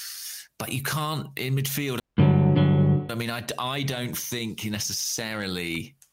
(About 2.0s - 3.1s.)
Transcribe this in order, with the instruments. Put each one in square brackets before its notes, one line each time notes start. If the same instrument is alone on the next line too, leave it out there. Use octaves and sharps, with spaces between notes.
[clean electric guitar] G2 D3 F#3
G2 D3 F#3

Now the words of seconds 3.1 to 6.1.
I mean, I, I don't think he necessarily.